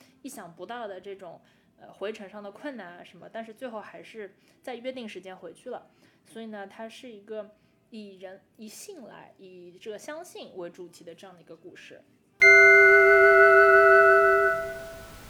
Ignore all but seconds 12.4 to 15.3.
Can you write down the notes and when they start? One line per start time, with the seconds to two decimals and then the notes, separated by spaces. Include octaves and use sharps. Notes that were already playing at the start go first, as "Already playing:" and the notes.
12.42 G4 E5 F#6 C7